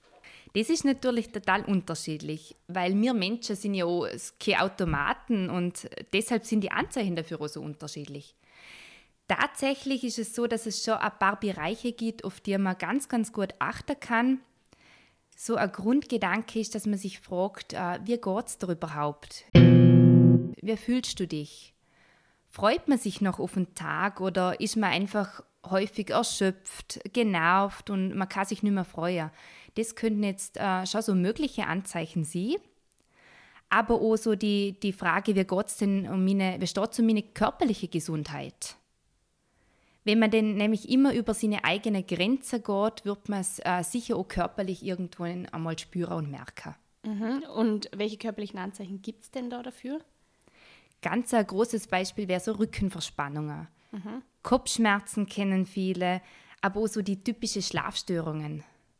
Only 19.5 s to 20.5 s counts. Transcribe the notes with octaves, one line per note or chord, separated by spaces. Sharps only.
B2 E3 F3